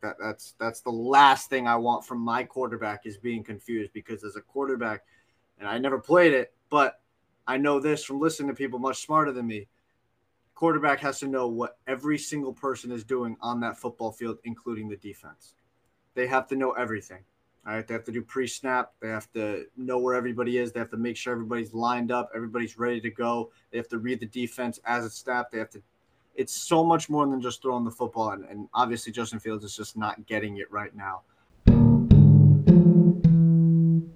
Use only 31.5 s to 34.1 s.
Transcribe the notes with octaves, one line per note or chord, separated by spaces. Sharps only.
D1 A#2 G3 A#3
G#2 D3 G3 G#3
E3 F3 G#3
E3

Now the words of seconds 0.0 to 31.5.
That that's that's the last thing I want from my quarterback is being confused because as a quarterback, and I never played it, but I know this from listening to people much smarter than me quarterback has to know what every single person is doing on that football field, including the defense. They have to know everything. All right. They have to do pre snap. They have to know where everybody is. They have to make sure everybody's lined up. Everybody's ready to go. They have to read the defense as it's snapped. They have to. It's so much more than just throwing the football. And, and obviously, Justin Fields is just not getting it right now.